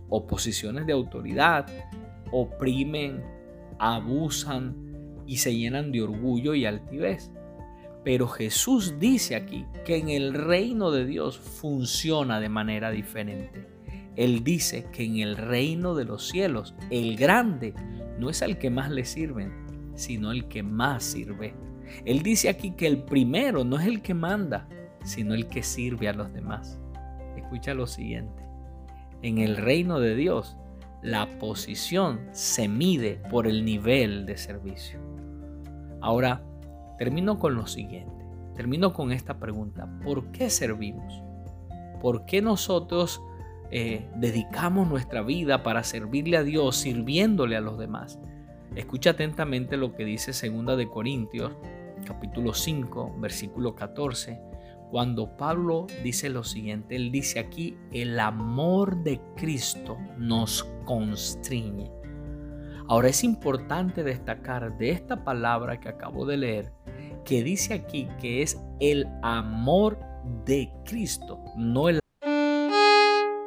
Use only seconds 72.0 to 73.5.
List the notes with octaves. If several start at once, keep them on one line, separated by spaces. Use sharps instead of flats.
D4
G#4